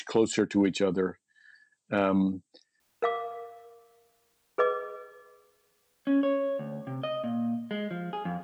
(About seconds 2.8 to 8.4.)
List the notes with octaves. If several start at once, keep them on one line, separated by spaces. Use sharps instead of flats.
A#4 F5 D6
G#4 B4 D#5 D6
C#4
C#5
D2
C3
D#5
A#2
G#3
F3
G#4
F2